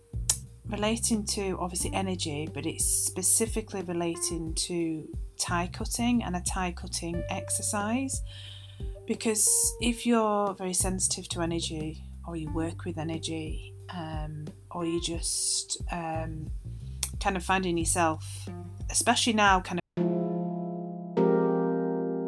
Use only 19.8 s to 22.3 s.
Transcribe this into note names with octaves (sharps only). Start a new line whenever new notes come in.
F3 G#3 E4
F3 G#3 C4 G4 A#4